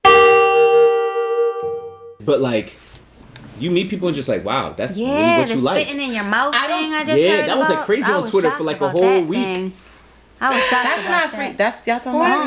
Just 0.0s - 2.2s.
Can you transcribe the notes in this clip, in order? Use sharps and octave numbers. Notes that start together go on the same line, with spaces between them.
G4 A#4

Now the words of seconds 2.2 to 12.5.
But like, you meet people and just like, wow, that's really yeah, what the you like. spitting in your mouth I don't- thing. I just Yeah, heard that was, like, crazy on Twitter for, like, a whole week. thing. I was shocked. That's about not that. free. That's y'all talking about.